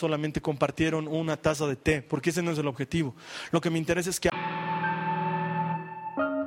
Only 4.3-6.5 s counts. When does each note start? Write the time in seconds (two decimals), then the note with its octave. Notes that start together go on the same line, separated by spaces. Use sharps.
4.33 E3 F#3 A5
4.83 G6
6.17 C#4 D#5 F6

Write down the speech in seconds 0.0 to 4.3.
solamente compartieron una taza de té, porque ese no es el objetivo. Lo que me interesa es que